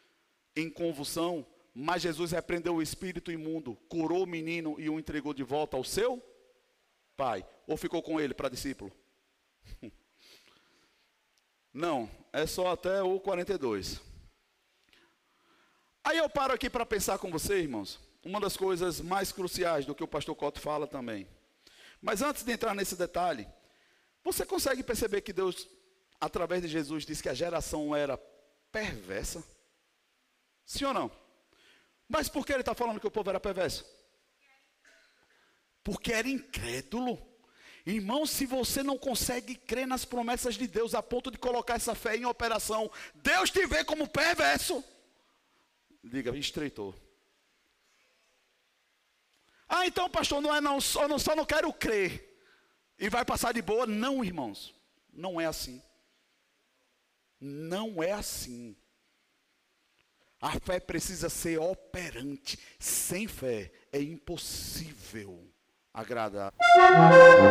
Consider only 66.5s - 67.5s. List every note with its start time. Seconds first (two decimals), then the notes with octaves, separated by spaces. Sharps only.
66.61 F5
66.77 F#4
66.95 E3
67.10 C5
67.35 G2